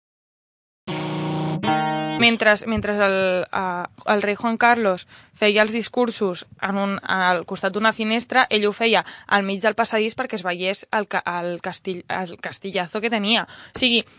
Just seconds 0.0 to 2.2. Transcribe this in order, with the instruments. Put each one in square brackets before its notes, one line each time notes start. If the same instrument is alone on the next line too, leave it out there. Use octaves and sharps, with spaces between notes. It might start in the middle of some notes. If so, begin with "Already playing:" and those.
[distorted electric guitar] D#3 F#3
[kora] D#3 A3 [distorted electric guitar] D#4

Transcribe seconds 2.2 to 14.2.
mentre, mentre el, uh, el rei Juan Carlos feia els discursos en un, al costat d'una finestra, ell ho feia al mig del passadís perquè es veiés el, el, castill, el castillazo que tenia. O sigui,